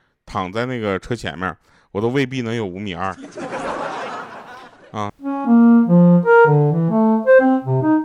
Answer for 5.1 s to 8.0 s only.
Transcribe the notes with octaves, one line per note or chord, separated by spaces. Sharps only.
C#4
A#3
F3
A#4
D3
E3
A3
C5
C4
C3
D#4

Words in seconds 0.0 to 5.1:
躺在那个车前面，我都未必能有五米二啊。